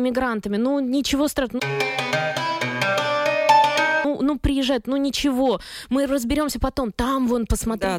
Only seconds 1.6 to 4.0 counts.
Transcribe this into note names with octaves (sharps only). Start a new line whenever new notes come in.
C#3
C4
B3
D#3
E4
B2
G3
D4
D#4
A5
D4
D#4